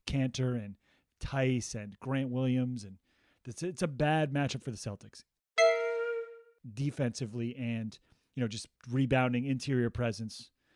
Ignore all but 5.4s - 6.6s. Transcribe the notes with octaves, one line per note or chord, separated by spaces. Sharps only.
A#4 E5 C7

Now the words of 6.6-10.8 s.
defensively and you know just rebounding interior presence